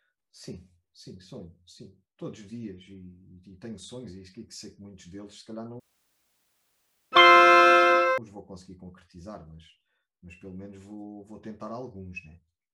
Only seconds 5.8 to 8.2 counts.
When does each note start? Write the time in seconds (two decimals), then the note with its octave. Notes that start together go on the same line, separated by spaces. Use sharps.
7.16 F4 C5 C6 E6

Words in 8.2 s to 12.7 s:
os vou conseguir concretizar, mas, mas pelo menos vou, vou tentar alguns, né?